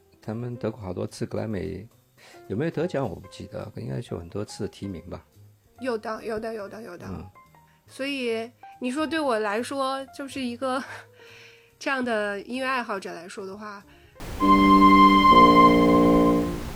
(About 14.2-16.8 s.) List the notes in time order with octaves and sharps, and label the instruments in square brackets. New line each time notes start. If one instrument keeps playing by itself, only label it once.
[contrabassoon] G2 [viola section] C6
[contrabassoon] A#1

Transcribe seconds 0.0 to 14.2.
他们得过好多次格莱美，有没有得奖我不记得，应该是有很多次提名吧。有的，有的，有的，有的。嗯所以你说对我来说，就是一个这样的音乐爱好者来说的话，